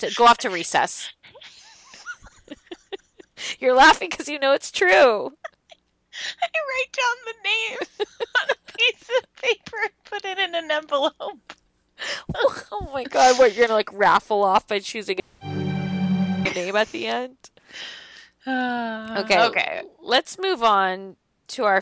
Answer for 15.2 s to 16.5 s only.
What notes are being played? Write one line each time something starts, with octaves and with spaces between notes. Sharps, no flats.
G2 D3 F#3 G5